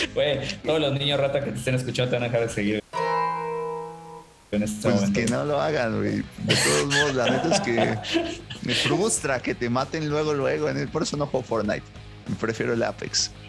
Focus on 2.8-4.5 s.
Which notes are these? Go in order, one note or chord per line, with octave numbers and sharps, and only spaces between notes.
E3 A#4 C5